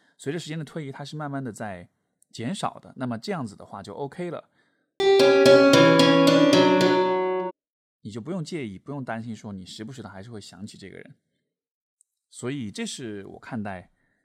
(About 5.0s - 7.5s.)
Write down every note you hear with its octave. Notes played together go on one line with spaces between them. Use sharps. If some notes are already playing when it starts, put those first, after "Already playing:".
Already playing: G4
C#4
C#4
E3
C#4
D4
F#3
F#3